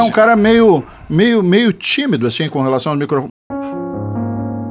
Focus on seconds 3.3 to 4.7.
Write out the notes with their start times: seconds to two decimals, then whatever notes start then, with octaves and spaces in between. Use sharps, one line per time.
3.50 C#4
3.72 F3
3.93 G#2
4.15 A#3
4.36 C#4